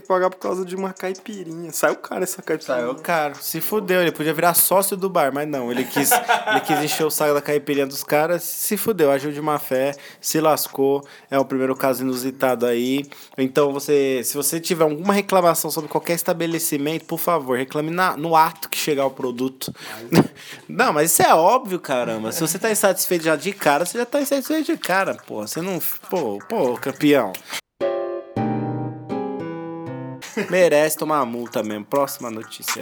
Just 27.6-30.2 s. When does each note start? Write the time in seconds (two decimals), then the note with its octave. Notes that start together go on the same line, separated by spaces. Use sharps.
27.81 F4 G4 C5 C#5 D#5 E5
28.36 B2 D#3 A3 D4 G4
29.09 G3 C4 G#4
29.40 E3
29.86 C3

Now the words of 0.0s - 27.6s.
que pagar por causa de uma caipirinha. Saiu caro essa caipirinha. Saiu caro. Se fudeu, ele podia virar sócio do bar, mas não. Ele quis, ele quis encher o saco da caipirinha dos caras, se fudeu, agiu de má fé, se lascou. É o primeiro caso inusitado aí. Então, você, se você tiver alguma reclamação sobre qualquer estabelecimento, por favor, reclame na, no ato que chegar o produto. Não, mas isso é óbvio, caramba. Se você tá insatisfeito já de cara, você já tá insatisfeito de cara, pô. Você não. Pô, pô, campeão.